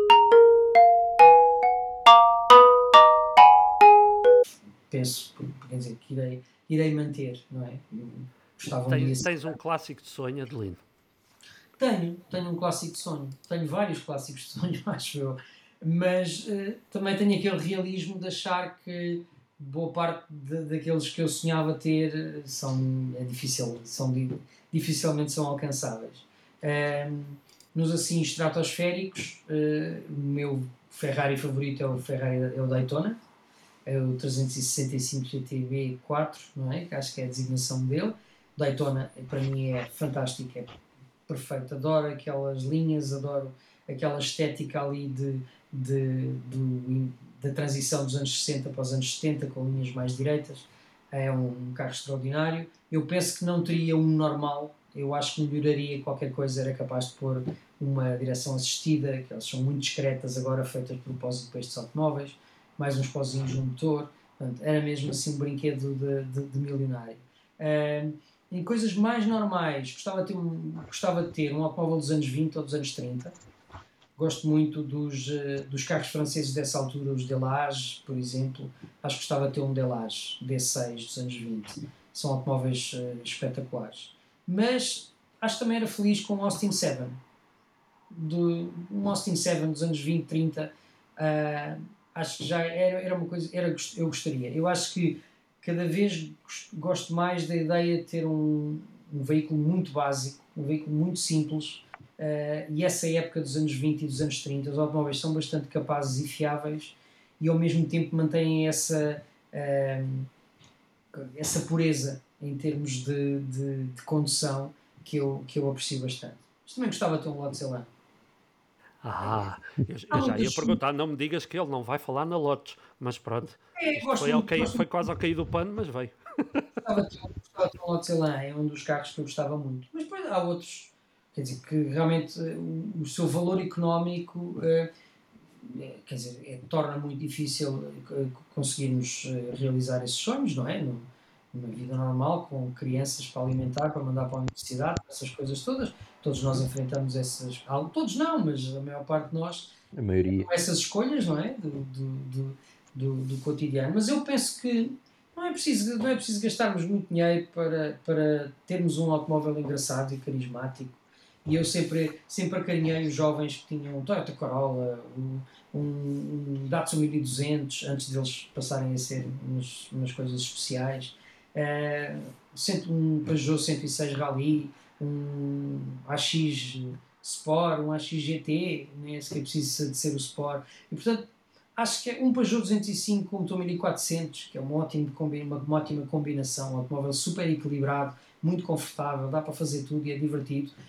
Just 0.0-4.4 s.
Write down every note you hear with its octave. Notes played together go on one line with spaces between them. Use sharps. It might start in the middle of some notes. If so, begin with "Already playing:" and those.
Already playing: G#4
A#5
A#4
F5
B4 G#5
F#5
F5 A#5 D6
B4 B5 D#6
D#5 A#5 D6
F#5 G#5 B5
G#4 G#5
B4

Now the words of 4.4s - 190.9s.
penso, quer dizer, que irei, irei manter, não é? Gostava tens, tens um clássico de sonho, Adelino? Tenho, tenho um clássico de sonho. Tenho vários clássicos de sonho, acho eu. Mas uh, também tenho aquele realismo de achar que boa parte de, daqueles que eu sonhava ter eh, são, é difícil, são dificilmente são alcançáveis. Uh, nos assim estratosféricos, uh, o meu Ferrari favorito é o Ferrari é o Daytona, é o 365 GTB 4, não é? Que acho que é a designação dele. Daytona para mim é fantástico, é perfeito. Adoro aquelas linhas, adoro aquela estética ali de, de, de, da transição dos anos 60 para os anos 70 com linhas mais direitas. É um carro extraordinário. Eu penso que não teria um normal eu acho que melhoraria qualquer coisa, era capaz de pôr uma direção assistida, que elas são muito discretas agora, feitas de propósito para estes automóveis, mais uns pozinhos no motor, portanto, era mesmo assim um brinquedo de, de, de milionário. Uh, em coisas mais normais, gostava de ter um, gostava de ter um automóvel dos anos 20 ou dos anos 30. Gosto muito dos, eh, dos carros franceses dessa altura, os Delage, por exemplo. Acho que gostava de ter um Delage D6 dos anos 20. São automóveis uh, espetaculares. Mas acho que também era feliz com o Austin 7. Do, um Austin 7 dos anos 20, 30. Uh, acho que já era, era uma coisa. Era, eu gostaria. Eu acho que cada vez gosto mais da ideia de ter um, um veículo muito básico, um veículo muito simples. Uh, e essa época dos anos 20 e dos anos 30, os automóveis são bastante capazes e fiáveis e ao mesmo tempo mantêm essa, uh, essa pureza em termos de, de, de, condução que eu, que eu aprecio bastante. Mas também gostava de ter um Lotus Elan. Ah, eu, eu já ia perguntar, não me digas que ele não vai falar na Lotus, mas pronto. É, foi, okay, foi quase ao cair do pano, mas veio. Gostava de ter um Lotus Elan, é um dos carros que eu gostava muito. Mas depois há outros, quer dizer, que realmente eh, o, o seu valor económico é, quer dizer, é, torna muito difícil conseguirmos realizar esses sonhos, não é? Não, uma vida normal, com crianças para alimentar, para mandar para a universidade, essas coisas todas. Todos nós enfrentamos essas. Todos não, mas a maior parte de nós. A maioria. Essas escolhas, não é? Do, do, do, do, cotidiano. Mas eu penso que não é preciso, não é preciso gastarmos muito dinheiro para, para termos um automóvel engraçado e carismático. E eu sempre, sempre acarinhei os jovens que tinham um Toyota Corolla, um, um, Datsun 1200, antes deles passarem a ser umas, umas coisas especiais um Peugeot 106 Rally, um AX Sport, um AX GT, nem é sequer precisa de ser o Sport. E portanto, acho que é um Peugeot 205 com um motor 1400, que é uma ótima, uma ótima combinação, um automóvel super equilibrado, muito confortável, dá para fazer tudo e é divertido